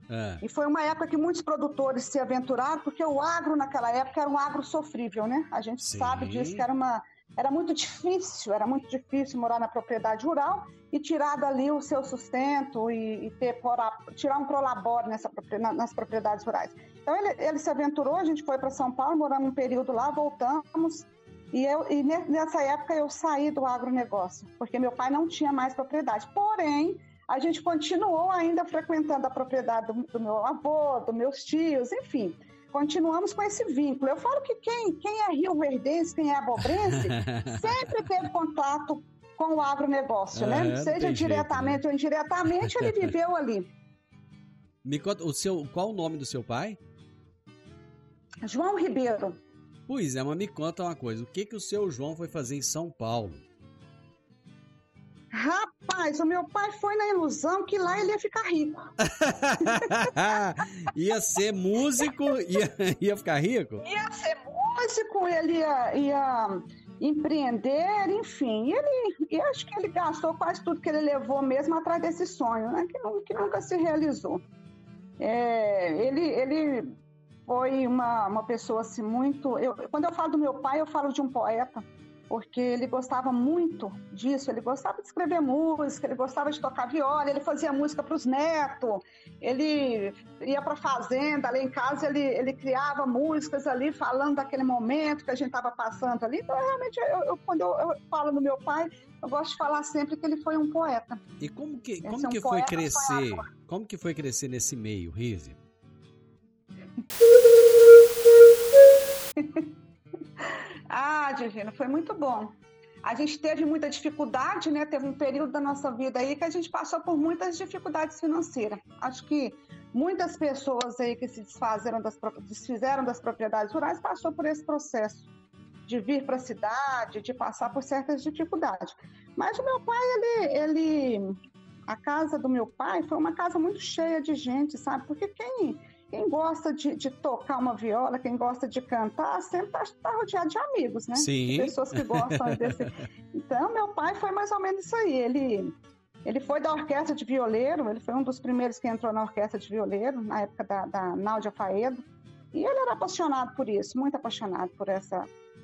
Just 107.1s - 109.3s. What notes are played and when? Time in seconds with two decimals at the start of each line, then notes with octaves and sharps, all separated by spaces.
107.21 A#4
107.32 B4
107.43 A#4
107.55 A#4
107.67 A#4
107.78 A#4
108.25 A#4
108.73 C#5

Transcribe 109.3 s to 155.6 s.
ah, Divino, foi muito bom. A gente teve muita dificuldade, né? Teve um período da nossa vida aí que a gente passou por muitas dificuldades financeiras. Acho que muitas pessoas aí que se desfizeram das, desfizeram das propriedades rurais passou por esse processo de vir para a cidade, de passar por certas dificuldades. Mas o meu pai, ele, ele, a casa do meu pai foi uma casa muito cheia de gente, sabe? Porque quem quem gosta de, de, tocar uma viola, quem gosta de cantar, sempre está tá rodeado de amigos, né? Sim. Pessoas que gostam desse. Então, meu pai foi mais ou menos isso aí. Ele, ele foi da orquestra de violeiro, ele foi um dos primeiros que entrou na orquestra de violeiro, na época da, da Náudia Faedo. E ele era apaixonado por isso, muito apaixonado por essa,